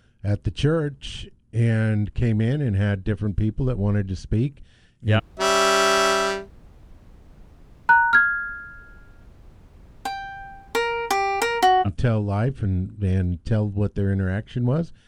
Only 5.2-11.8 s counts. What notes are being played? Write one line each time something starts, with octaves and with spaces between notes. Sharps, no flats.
G3 C#4 E5
A#5 F#6
F6 G#6
G5
A#4
G4
A#4
F#4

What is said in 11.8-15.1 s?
and tell life and, and tell what their interaction was.